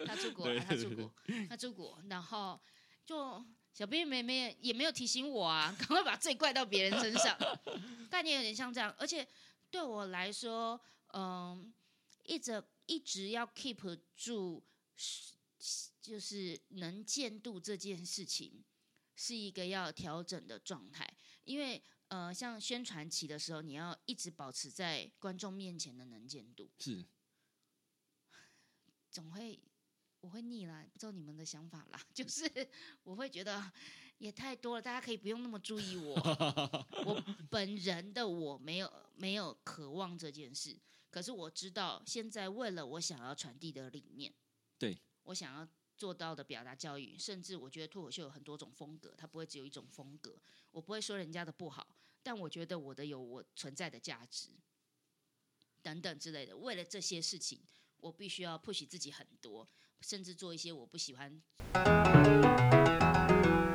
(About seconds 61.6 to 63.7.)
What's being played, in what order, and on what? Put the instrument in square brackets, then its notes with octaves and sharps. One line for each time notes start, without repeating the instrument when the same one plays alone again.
[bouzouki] F#3
[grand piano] E2 [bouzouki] G#3
[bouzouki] F#3 A3
[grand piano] D3
[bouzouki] G#3
[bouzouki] A2 [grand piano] B3
[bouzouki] B2
[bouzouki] C#3 [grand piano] E4
[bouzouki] E3
[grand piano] E2 [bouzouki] F#3
[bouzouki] F#3
[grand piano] F#3 [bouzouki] G#3
[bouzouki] E3